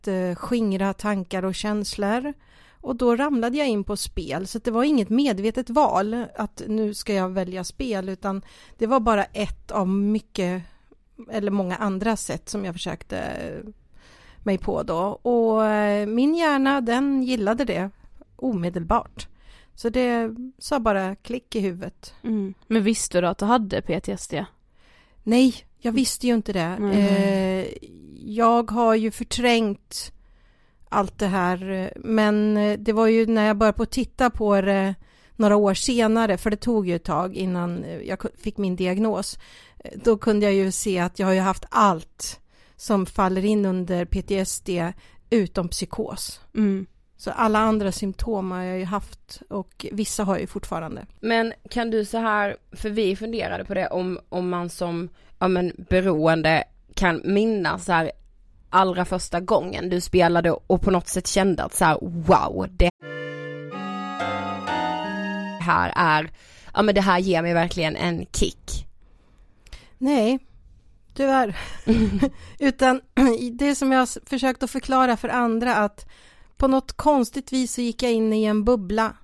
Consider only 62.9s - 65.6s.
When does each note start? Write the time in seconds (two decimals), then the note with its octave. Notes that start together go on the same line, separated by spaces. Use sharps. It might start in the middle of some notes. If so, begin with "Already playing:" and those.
63.02 D3 F4 B4 D5
63.72 G3 C#4 F#5 D#6
64.19 G2 D3 C5 F5
64.67 F2 D4 D#4 G#4 D#5 F#5 A#5
65.04 G3 G#5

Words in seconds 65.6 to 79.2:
här är, ja men det här ger mig verkligen en kick? Nej, tyvärr. Utan det som jag har försökt att förklara för andra att på något konstigt vis så gick jag in i en bubbla.